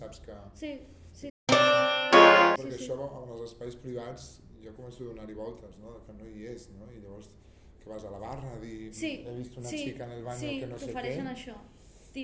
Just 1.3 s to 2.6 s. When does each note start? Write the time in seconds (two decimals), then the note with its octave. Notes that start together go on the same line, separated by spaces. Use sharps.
1.49 C4 D4
2.13 F2 G#3 F4 C#5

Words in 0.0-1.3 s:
saps que... Sí, sí,